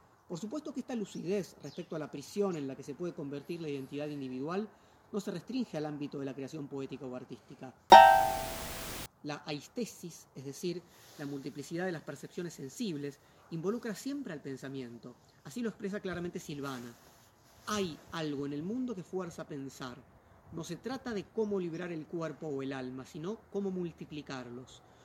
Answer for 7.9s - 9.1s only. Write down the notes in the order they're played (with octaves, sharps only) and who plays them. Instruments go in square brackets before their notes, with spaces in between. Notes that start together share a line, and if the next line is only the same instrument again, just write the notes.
[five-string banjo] E5 F#5 G5 A5 A#5